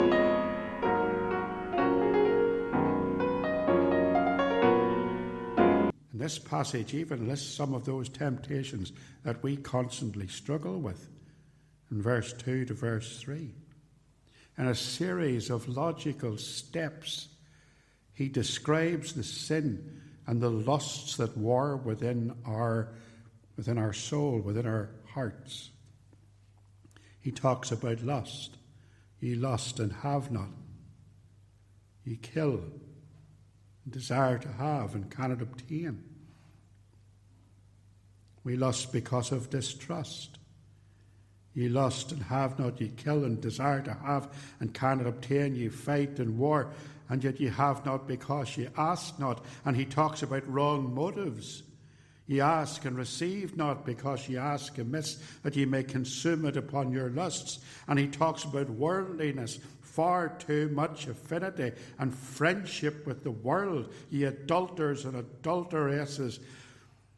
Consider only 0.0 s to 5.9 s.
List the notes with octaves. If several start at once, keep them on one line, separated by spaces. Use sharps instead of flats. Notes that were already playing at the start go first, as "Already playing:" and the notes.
Already playing: F2 F3 G#3 B3 C#5
D#5
G#2 F#3 A#3 A#4
F#4
F4
A#2 F#3 A#3 C#4 F#4
G#4
G#4
A#4
F#2 D#3 G#3 B3
B4
D#5
F#2 F3 A#3 C#4 C#5
D#5
F5
F5
C#5
A#4
A#2 F#3 B3 F#4
F#2 F3 G#3 B3 F4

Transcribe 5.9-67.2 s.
and this passage even lists some of those temptations that we constantly struggle with in verse 2 to verse 3. In a series of logical steps, he describes the sin and the lusts that war within our, within our soul, within our hearts. He talks about lust. Ye lust and have not. Ye kill desire to have and cannot obtain. We lust because of distrust. Ye lust and have not, ye kill and desire to have and cannot obtain, ye fight and war, and yet ye have not because ye ask not. And he talks about wrong motives. Ye ask and receive not because ye ask amiss, that ye may consume it upon your lusts. And he talks about worldliness, far too much affinity and friendship with the world, ye adulterers and adulteresses.